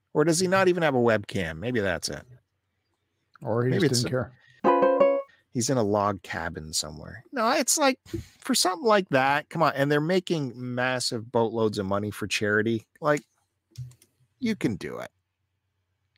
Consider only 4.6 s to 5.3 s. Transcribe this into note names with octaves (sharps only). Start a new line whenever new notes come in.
C#4 F4 G#4 B4 C5
C5
C#5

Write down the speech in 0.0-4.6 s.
Or does he not even have a webcam? Maybe that's it. Or he Maybe just didn't a- care.